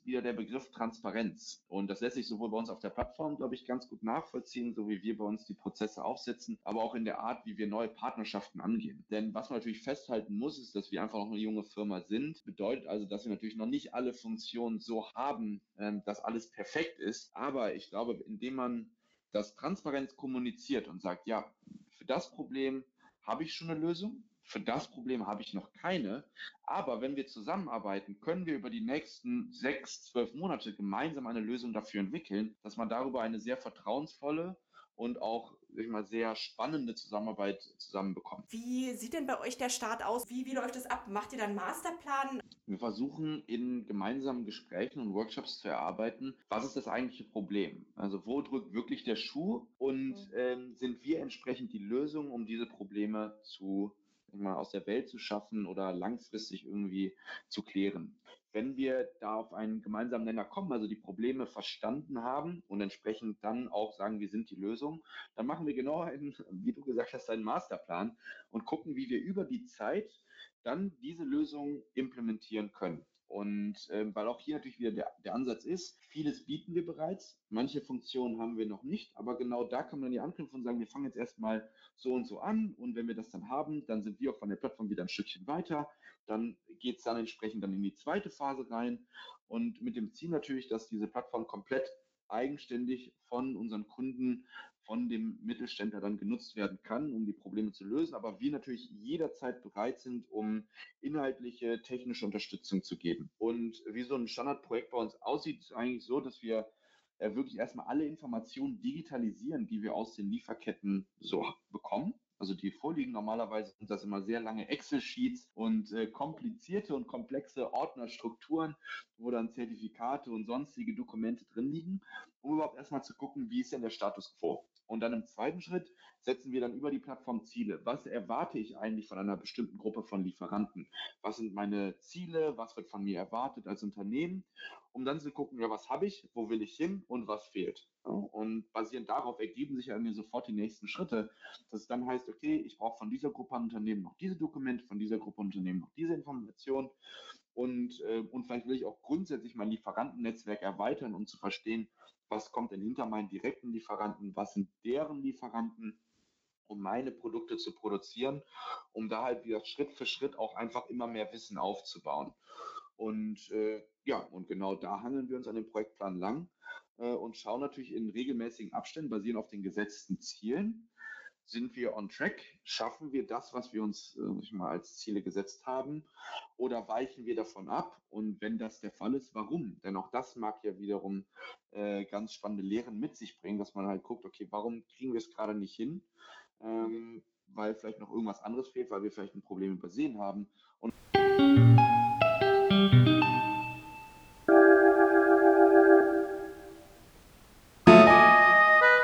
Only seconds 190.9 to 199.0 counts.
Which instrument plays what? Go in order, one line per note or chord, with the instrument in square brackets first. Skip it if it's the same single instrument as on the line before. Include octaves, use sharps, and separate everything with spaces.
[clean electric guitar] G4
C#4
A#2
G#5
E5
G4
G3
B2
D#4
A5
[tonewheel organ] E4 G4 D5 F5 G5 G#5
[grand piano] F#3 A3 F4 [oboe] D#6
[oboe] D#5 [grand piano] G#5 D6
[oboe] B4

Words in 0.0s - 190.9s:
wieder der Begriff Transparenz. Und das lässt sich sowohl bei uns auf der Plattform, glaube ich, ganz gut nachvollziehen, wie wir bei uns die Prozesse aufsetzen, aber auch in der Art, wie wir neue Partnerschaften angehen. Denn was man natürlich festhalten muss, ist, dass wir einfach noch eine junge Firma sind. Bedeutet also, dass wir natürlich noch nicht alle Funktionen so haben, ähm, dass alles perfekt ist. Aber ich glaube, indem man das transparent kommuniziert und sagt, ja, für das Problem habe ich schon eine Lösung, für das Problem habe ich noch keine. Aber wenn wir zusammenarbeiten, können wir über die nächsten sechs, zwölf Monate gemeinsam eine Lösung dafür entwickeln, dass man darüber eine sehr vertrauensvolle und auch ich mal, sehr spannende Zusammenarbeit zusammenbekommen. Wie sieht denn bei euch der Start aus? Wie, wie läuft es ab? Macht ihr dann Masterplan? Wir versuchen in gemeinsamen Gesprächen und Workshops zu erarbeiten, was ist das eigentliche Problem? Also wo drückt wirklich der Schuh und mhm. ähm, sind wir entsprechend die Lösung, um diese Probleme zu mal, aus der Welt zu schaffen oder langfristig irgendwie zu klären. Wenn wir da auf einen gemeinsamen Nenner kommen, also die Probleme verstanden haben und entsprechend dann auch sagen, wir sind die Lösung, dann machen wir genau einen, wie du gesagt hast, einen Masterplan und gucken, wie wir über die Zeit dann diese Lösung implementieren können. Und ähm, weil auch hier natürlich wieder der, der Ansatz ist, vieles bieten wir bereits, manche Funktionen haben wir noch nicht, aber genau da kann man dann die anknüpfen und sagen, wir fangen jetzt erstmal so und so an und wenn wir das dann haben, dann sind wir auch von der Plattform wieder ein Stückchen weiter, dann geht es dann entsprechend dann in die zweite Phase rein und mit dem Ziel natürlich, dass diese Plattform komplett eigenständig von unseren Kunden, von dem Mittelständler dann genutzt werden kann, um die Probleme zu lösen. Aber wir natürlich jederzeit bereit sind, um inhaltliche, technische Unterstützung zu geben. Und wie so ein Standardprojekt bei uns aussieht, ist eigentlich so, dass wir äh, wirklich erstmal alle Informationen digitalisieren, die wir aus den Lieferketten so bekommen. Also die vorliegen normalerweise sind das immer sehr lange Excel-Sheets und äh, komplizierte und komplexe Ordnerstrukturen, wo dann Zertifikate und sonstige Dokumente drin liegen, um überhaupt erstmal zu gucken, wie ist denn der Status quo. Und dann im zweiten Schritt setzen wir dann über die Plattform Ziele. Was erwarte ich eigentlich von einer bestimmten Gruppe von Lieferanten? Was sind meine Ziele? Was wird von mir erwartet als Unternehmen? Um dann zu gucken, ja, was habe ich? Wo will ich hin? Und was fehlt? Und basierend darauf ergeben sich ja mir sofort die nächsten Schritte. Dass es dann heißt, okay, ich brauche von dieser Gruppe an Unternehmen noch diese Dokumente, von dieser Gruppe an Unternehmen noch diese Informationen. Und, äh, und vielleicht will ich auch grundsätzlich mein Lieferantennetzwerk erweitern, um zu verstehen, was kommt denn hinter meinen direkten Lieferanten, was sind deren Lieferanten, um meine Produkte zu produzieren, um da halt wieder Schritt für Schritt auch einfach immer mehr Wissen aufzubauen. Und äh, ja, und genau da handeln wir uns an dem Projektplan lang äh, und schauen natürlich in regelmäßigen Abständen, basierend auf den gesetzten Zielen, sind wir on track? Schaffen wir das, was wir uns äh, mal als Ziele gesetzt haben? Oder weichen wir davon ab? Und wenn das der Fall ist, warum? Denn auch das mag ja wiederum äh, ganz spannende Lehren mit sich bringen, dass man halt guckt, okay, warum kriegen wir es gerade nicht hin? Ähm, weil vielleicht noch irgendwas anderes fehlt, weil wir vielleicht ein Problem übersehen haben. Und